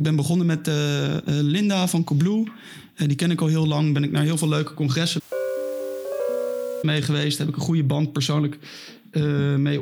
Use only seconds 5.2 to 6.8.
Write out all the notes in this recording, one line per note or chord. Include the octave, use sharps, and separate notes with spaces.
G4 C5 D5
D4
G4
G#4 C#5
D5
B4 C#5
B3
B3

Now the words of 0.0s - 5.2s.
ben begonnen met Linda van Coolblue. Eh, die ken ik al heel lang. Ben ik naar heel veel leuke congressen